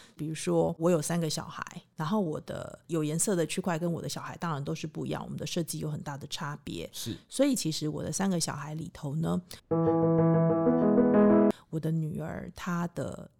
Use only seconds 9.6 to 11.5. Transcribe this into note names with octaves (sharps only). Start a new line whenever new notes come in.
E3
E3
E3
E3
E3
E3
B3
G#3
B3
G#3
E4